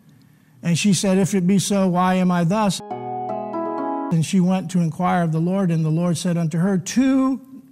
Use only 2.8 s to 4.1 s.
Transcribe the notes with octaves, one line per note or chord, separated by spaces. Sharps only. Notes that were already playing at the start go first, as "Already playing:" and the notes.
Already playing: G#3 G#5
B2 F#5
G#3 E5
E4
G#3
C#4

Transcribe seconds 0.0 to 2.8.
And she said, If it be so, why am I thus?